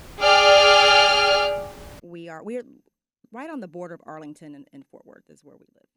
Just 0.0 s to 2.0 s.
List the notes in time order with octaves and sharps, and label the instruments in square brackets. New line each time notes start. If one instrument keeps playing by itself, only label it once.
[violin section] G#4 D5 G5 F6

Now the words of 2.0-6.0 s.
We are. We're right on the border of Arlington and, and Fort Worth is where we live.